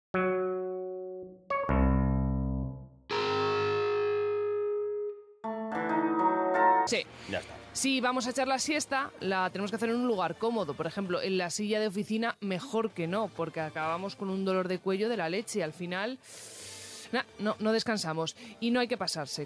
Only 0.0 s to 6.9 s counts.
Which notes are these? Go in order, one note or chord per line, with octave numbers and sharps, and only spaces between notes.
F#3
C#5
C2
G#4 A#4
A3
D3 E3
D#4
F#3
F4 A4 A#5